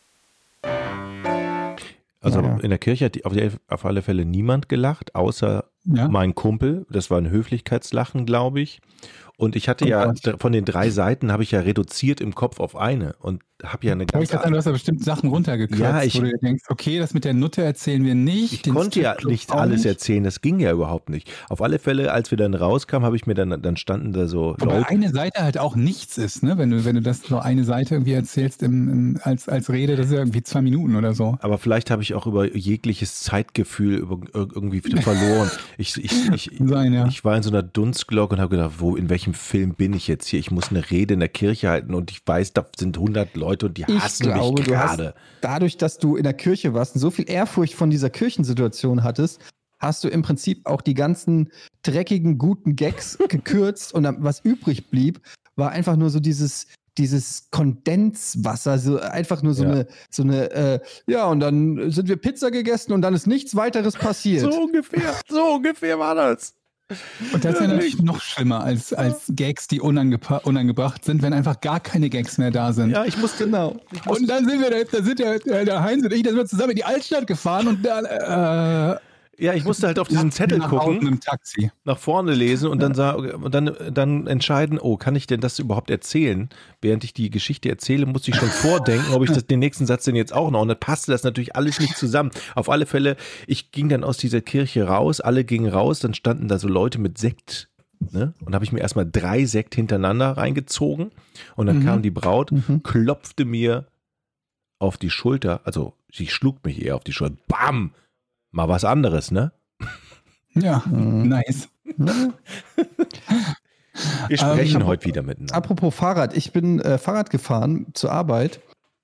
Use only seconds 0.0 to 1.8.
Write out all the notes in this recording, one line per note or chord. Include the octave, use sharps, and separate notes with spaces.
B1 E2 C3 D5
G2
F3 D4 C#5 E5 A5 D7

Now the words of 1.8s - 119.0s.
Also Ja, ja. in der Kirche hat auf, die, auf alle Fälle niemand gelacht, außer Ja. mein Kumpel. Das war ein Höflichkeitslachen, glaube ich. Und ich hatte Oh ja d- von den drei Seiten habe ich ja reduziert im Kopf auf eine und habe ja eine Aber ich dachte, du hast ja bestimmt Sachen runtergekürzt, Ja, ich- wo du denkst, okay, das mit der Nutte erzählen wir nicht. Ich konnte ja nicht alles nicht. erzählen, das ging ja überhaupt nicht. Auf alle Fälle, als wir dann rauskamen, habe ich mir dann, dann standen da so Wobei Leute. eine Seite halt auch nichts ist, ne? Wenn du, wenn du das so eine Seite irgendwie erzählst im, im, als, als Rede, das ist ja irgendwie zwei Minuten oder so. Aber vielleicht habe ich auch über jegliches Zeitgefühl irgendwie verloren. Ich, ich, ich, Sein, ja. ich war in so einer Dunstglocke und habe gedacht, wo, in welchem Film bin ich jetzt hier? Ich muss eine Rede in der Kirche halten und ich weiß, da sind 100 Leute und die Ich hassen glaube, mich gerade. dadurch, dass du in der Kirche warst und so viel Ehrfurcht von dieser Kirchensituation hattest, hast du im Prinzip auch die ganzen dreckigen, guten Gags gekürzt und was übrig blieb, war einfach nur so dieses dieses Kondenswasser, so einfach nur so Ja. eine, so eine, äh, ja, und dann sind wir Pizza gegessen und dann ist nichts weiteres passiert. So ungefähr, so ungefähr war das. Und das ist ja natürlich noch schlimmer als, als Gags, die unangebracht sind, wenn einfach gar keine Gags mehr da sind. Ja, ich muss Genau. Und dann sind wir, da, da sind der, der, der Heinz und ich, da sind wir zusammen in die Altstadt gefahren und dann, äh, ja, ich musste halt auf diesen Zettel nach gucken. Im Taxi. nach vorne lesen und dann sah, und dann, dann entscheiden, oh, kann ich denn das überhaupt erzählen? Während ich die Geschichte erzähle, musste ich schon vordenken, ob ich das, den nächsten Satz denn jetzt auch noch. Und dann passte das natürlich alles nicht zusammen. Auf alle Fälle, ich ging dann aus dieser Kirche raus, alle gingen raus, dann standen da so Leute mit Sekt. Ne? Und habe ich mir erstmal drei Sekt hintereinander reingezogen. Und dann kam die Braut, klopfte mir auf die Schulter, also sie schlug mich eher auf die Schulter. Bam! Mal was anderes, ne? Ja, Mhm. nice. Wir sprechen Ähm, heute wieder miteinander. Apropos Fahrrad, ich bin äh, Fahrrad gefahren zur Arbeit